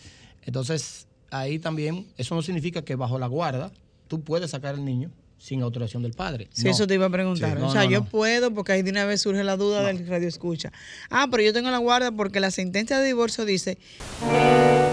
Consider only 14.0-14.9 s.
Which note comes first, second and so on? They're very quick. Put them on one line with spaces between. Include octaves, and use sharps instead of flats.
D3 A#3 B2 D4 B3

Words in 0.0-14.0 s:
Entonces, ahí también, eso no significa que bajo la guarda tú puedes sacar al niño sin autorización del padre. Sí, No. eso te iba a preguntar. Sí. o No, sea, no, yo no. puedo, porque ahí de una vez surge la duda del radio escucha. Ah, pero yo tengo la guarda porque la sentencia de divorcio dice